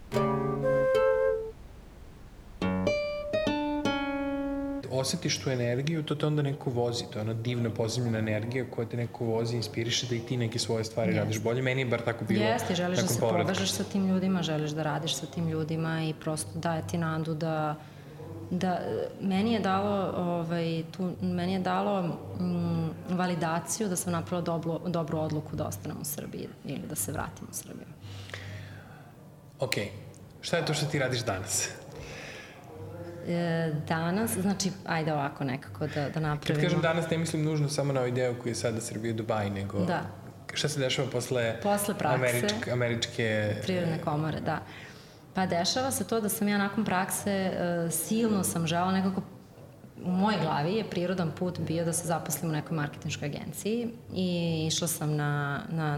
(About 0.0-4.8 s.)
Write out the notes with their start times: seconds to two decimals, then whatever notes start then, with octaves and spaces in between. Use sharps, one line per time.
0.12 D2 C#3 G4 D5
0.62 C5
0.95 A4
2.62 F#2
2.87 D5
3.33 D#5
3.47 D4
3.85 C#4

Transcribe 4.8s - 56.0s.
osetiš tu energiju, to te onda neko vozi, to je ona divna pozemljena energija koja te neko vozi, inspiriše da i ti neke svoje stvari yes. radiš bolje. Meni je bar tako bilo. Jeste, želiš da se povratka. povežeš sa tim ljudima, želiš da radiš sa tim ljudima i prosto daje ti nadu da da meni je dalo ovaj tu meni je dalo mm, validaciju da sam napravila dobru, dobru odluku da ostanem u Srbiji ili da se vratim u Srbiju. Ok. Šta je to što ti radiš danas? E, danas, znači, ajde ovako nekako da, da napravimo. Kad kažem danas, ne mislim nužno samo na ovaj deo koji je sada Srbije Dubaj, nego da. šta se dešava posle, posle prakse, američke, američke prirodne komore, da. Pa dešava se to da sam ja nakon prakse uh, silno sam žela nekako u mojoj glavi je prirodan put bio da se zaposlim u nekoj marketinškoj agenciji i išla sam na, na,